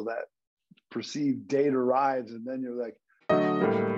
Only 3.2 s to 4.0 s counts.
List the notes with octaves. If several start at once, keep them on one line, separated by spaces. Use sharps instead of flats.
D3 F#3 A3 D#5
A2 G3 A#3